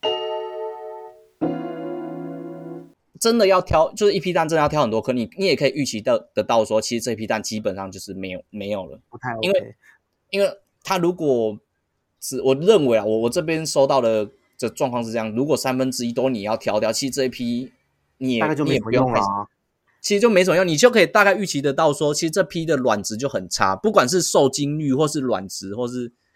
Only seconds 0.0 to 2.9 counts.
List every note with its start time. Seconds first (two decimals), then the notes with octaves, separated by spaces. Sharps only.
0.03 F#4 A4 D#5 F7
1.41 E3 B3 C#4 D#4 F4